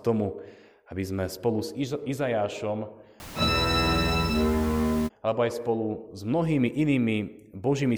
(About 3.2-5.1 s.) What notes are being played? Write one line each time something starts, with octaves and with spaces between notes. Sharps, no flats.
B1 E2 E6
D#2